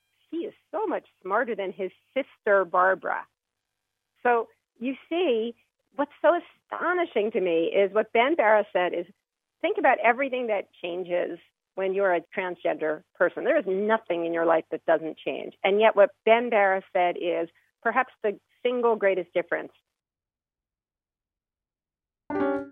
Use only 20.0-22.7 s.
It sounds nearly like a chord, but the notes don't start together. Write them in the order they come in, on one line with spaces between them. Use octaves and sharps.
D4 G4 C#4